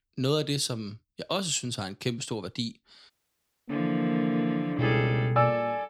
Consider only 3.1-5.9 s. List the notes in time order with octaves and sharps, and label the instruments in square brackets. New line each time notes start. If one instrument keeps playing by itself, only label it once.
[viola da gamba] D3 E3 F3 [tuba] A#3
[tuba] C#2 [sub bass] B2 [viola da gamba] G3 G#4 A4
[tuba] A#2 [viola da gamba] A4 [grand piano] D5 G#5 E6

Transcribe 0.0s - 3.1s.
noget af det, som jeg også synes har en kæmpe stor værdi,